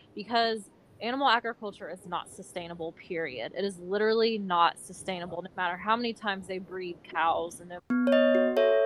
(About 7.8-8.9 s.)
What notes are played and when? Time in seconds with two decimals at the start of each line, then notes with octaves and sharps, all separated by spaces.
7.90 B3
8.07 C#5
8.12 B3 D#5
8.35 F#4
8.57 A4 C#5 E5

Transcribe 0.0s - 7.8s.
because animal agriculture is not sustainable period. It is literally not sustainable no matter how many times they breed cows and no